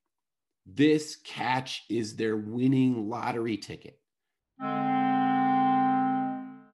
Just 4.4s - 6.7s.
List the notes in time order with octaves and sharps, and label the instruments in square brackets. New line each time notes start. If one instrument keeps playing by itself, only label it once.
[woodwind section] D3 G#3 C4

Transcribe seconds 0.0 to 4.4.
This catch is their winning lottery ticket.